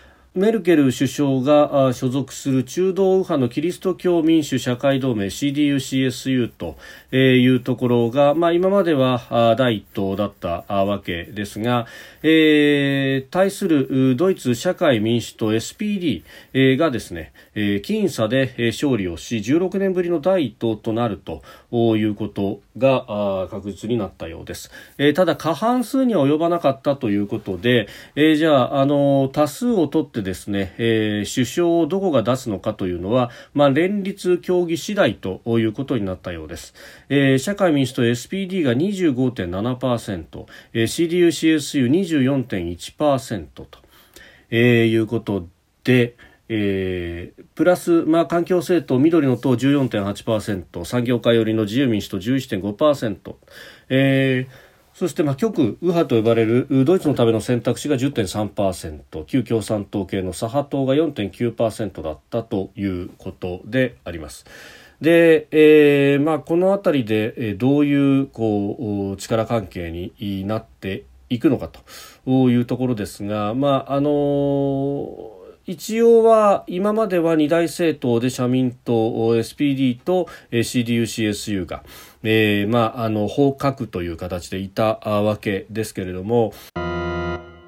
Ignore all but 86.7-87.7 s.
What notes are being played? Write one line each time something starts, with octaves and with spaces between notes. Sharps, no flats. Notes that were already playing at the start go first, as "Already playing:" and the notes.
E2 F3 F4 D#5 F5 B5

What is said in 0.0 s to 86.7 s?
メルケル首相が所属する中道右派のキリスト教民主社会同盟 CDU-CSU と いうところが、まあ、今までは第一党だったわけですが、えー、対するドイツ社会民主党 SPD がですね、僅差で勝利をし16年ぶりの第一党となると いうことが確実になったようです、ただ過半数には及ばなかったということで、じゃああの多数を取ってですね、えー、首相をどこが出すのかというのは、まあ、連立協議次第ということになったようです。えー、社会民主党 SPD が25.7%、えー、CDU-CSU24.1% と、えー、いうことで、えー、プラス、まあ、環境政党緑の党14.8%産業界寄りの自由民主党11.5%、えー そして、まあ、極右派と呼ばれるドイツのための選択肢が10.3%旧共産党系の左派党が4.9%だったということであります。で、えーまあ、この辺りで、どういうこう力関係になっていくのかというところですが、まああのー一応は今までは二大政党で社民党 SPD と CDU-CSU が えー、まあ、あの、法閣という形でいたわけですけれども、